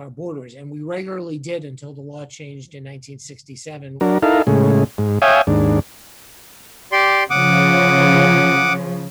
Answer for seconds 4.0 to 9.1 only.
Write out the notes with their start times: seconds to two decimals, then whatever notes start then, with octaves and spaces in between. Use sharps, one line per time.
4.01 F#3 D4 A#4
4.23 D#4 E4 A4 A#4 F5
4.47 A2 C#3 G#3
4.98 G#2
5.22 C#5 E5 F5 G5 G#5 D#6
5.47 D#2 G#2 D4
6.92 G4 D5 C6
7.30 C#3 F3 F#5 D6 D#6